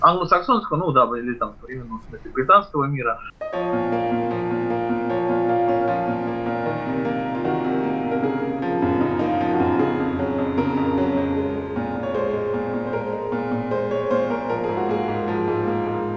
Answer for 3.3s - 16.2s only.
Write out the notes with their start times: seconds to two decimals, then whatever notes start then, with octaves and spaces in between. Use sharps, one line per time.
3.41 D#5
3.53 F3 C#5
3.73 A#2
3.92 A#3
4.11 A#2
4.31 F3
4.51 A#2
4.70 A#3
4.90 A#2
5.10 F3 C#5
5.29 A#2 F4
5.48 A#3 F4
5.68 A#2 C#4
5.88 F3 F4
6.07 A#2
6.27 A#3
6.46 A#2
6.66 D#3
6.86 C3
7.05 A#3
7.25 C3
7.35 F4
7.44 D#3 F#4
7.64 C3
7.83 A#3
8.03 C3
8.11 A#4
8.23 C#3 G#4
8.42 A#3
8.62 F3
8.82 F#2
9.01 C#3 D#4
9.19 A#3 D#4
9.28 F4
9.41 F3
9.54 F#4
9.60 F#2
9.79 C#3 G#4
10.00 F2
10.19 F#3
10.38 F2
10.58 C#3 A#4
10.77 F2
10.98 F#3
11.17 F2
11.36 G#3
11.55 G#3
11.76 A#2
11.95 A#2
12.03 C#5
12.14 G#3 C5
12.34 G#3
12.54 A#2
12.74 A#2
12.87 C5
12.93 G#3 A#4
13.13 G#3
13.32 A#2
13.52 A#2
13.71 G#3 C5
13.91 G#3 C#5
14.11 A#2 C5
14.30 A#2 A#4
14.50 F3 A#4
14.64 G#4
14.69 G#2
14.77 F#4
14.89 A#3 G#4
15.08 G#2
15.28 F3
15.48 G#2
15.67 A#3
15.87 G#2